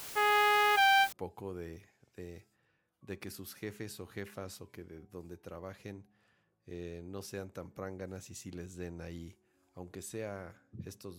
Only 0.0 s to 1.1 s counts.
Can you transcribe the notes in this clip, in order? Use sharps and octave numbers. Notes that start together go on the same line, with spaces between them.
G#4
G5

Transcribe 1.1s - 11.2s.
poco de, de, que sus jefes o jefas o que de donde trabajen eh, no sean tan pránganas y sí les den ahí, aunque sea estos